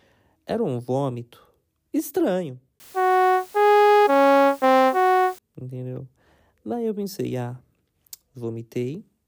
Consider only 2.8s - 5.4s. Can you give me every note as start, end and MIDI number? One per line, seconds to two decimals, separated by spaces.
2.96 3.40 66
3.56 4.05 68
4.08 4.51 61
4.62 4.89 60
4.94 5.28 66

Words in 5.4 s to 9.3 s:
entendeu? Daí eu pensei, ah, vomitei,